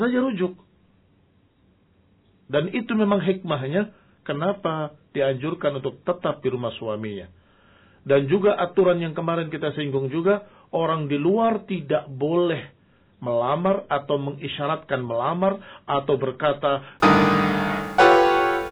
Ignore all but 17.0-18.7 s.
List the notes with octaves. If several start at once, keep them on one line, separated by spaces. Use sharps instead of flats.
A1 G2 D3 D#3 D#6
F4 G4 A4 B4 C#5 F#5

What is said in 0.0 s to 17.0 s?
saja rujuk. Dan itu memang hikmahnya kenapa dianjurkan untuk tetap di rumah suaminya. Dan juga aturan yang kemarin kita singgung juga, orang di luar tidak boleh melamar atau mengisyaratkan melamar atau berkata